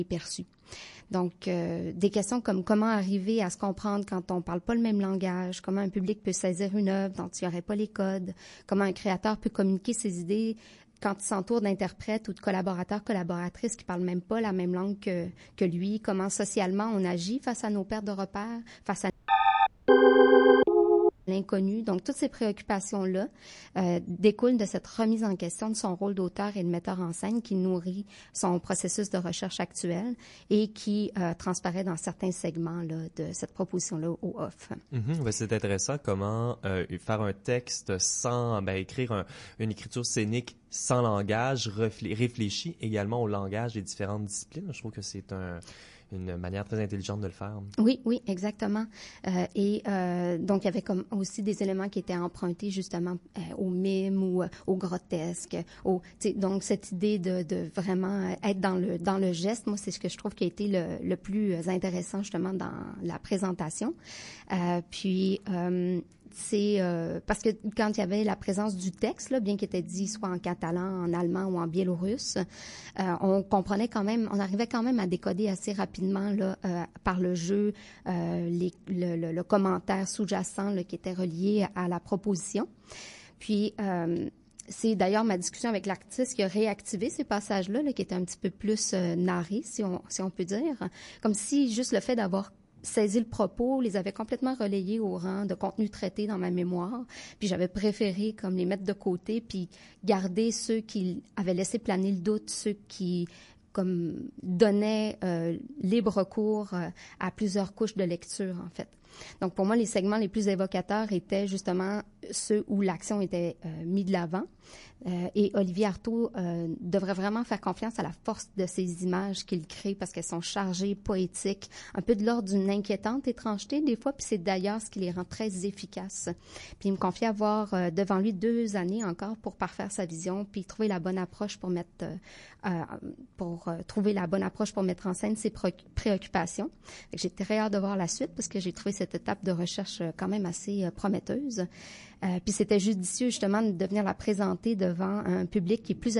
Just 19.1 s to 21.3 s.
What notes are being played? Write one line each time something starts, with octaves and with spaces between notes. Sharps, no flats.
G5 A5 D#6 A6
C4 G4 G#4 B4 C6 G6
F4 G#4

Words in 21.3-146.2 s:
l'inconnu. Donc, toutes ces préoccupations-là euh, découlent de cette remise en question de son rôle d'auteur et de metteur en scène qui nourrit son processus de recherche actuel et qui euh, transparaît dans certains segments là, de cette proposition-là au off. Mhm, ben, c'est intéressant comment euh, faire un texte sans ben, écrire un- une écriture scénique sans langage, reflé- réfléchi également au langage des différentes disciplines. Je trouve que c'est un, une manière très intelligente de le faire. Oui, oui, exactement. Euh, et euh, donc, il y avait comme aussi des éléments qui étaient empruntés justement euh, au mime ou euh, au grotesque. Au, donc, cette idée de, de vraiment euh, être dans le dans le geste, moi, c'est ce que je trouve qui a été le, le plus intéressant justement dans la présentation. Puis, c'est euh, parce que quand il y avait la présence du texte, là, bien qu'il était dit soit en catalan, en allemand ou en biélorusse, euh, on comprenait quand même, on arrivait quand même à décoder assez rapidement là, euh, par le jeu euh, les- le, le- le commentaire sous-jacent qui était relié à la proposition. Puis euh, c'est d'ailleurs ma discussion avec l'artiste qui a réactivé ces passages-là, là, qui étaient un petit peu plus euh, narrés, si on, si on peut dire, comme si juste le fait d'avoir saisi le propos, les avait complètement relayés au rang de contenu traité dans ma mémoire. Puis j'avais préféré comme les mettre de côté, puis garder ceux qui avaient laissé planer le doute, ceux qui comme donnaient euh, libre cours euh, à plusieurs couches de lecture en fait. Donc pour moi les segments les plus évocateurs étaient justement ceux où l'action était euh, mise de l'avant Euh, et Olivier Artaud euh, devrait vraiment faire confiance à la force de ces images qu'il crée parce qu'elles sont chargées, poétiques, un peu de l'ordre d'une inquiétante étrangeté des fois, puis c'est d'ailleurs ce qui les rend très efficaces. Puis il me confie avoir euh, devant lui deux années encore pour parfaire sa vision, puis trouver la bonne approche pour mettre, euh, euh, pour trouver la bonne approche pour mettre en scène ses pré- préoccupations. J'ai très hâte de voir la suite parce que j'ai trouvé cette étape de recherche euh, quand même assez euh, prometteuse. Euh, puis c'était judicieux justement de venir la présenter devant un public qui est plus